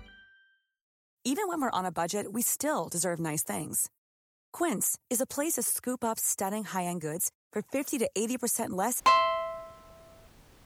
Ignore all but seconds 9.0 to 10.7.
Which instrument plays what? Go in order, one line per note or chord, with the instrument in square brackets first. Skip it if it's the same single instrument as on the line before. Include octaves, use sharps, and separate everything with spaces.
[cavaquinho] E5 C6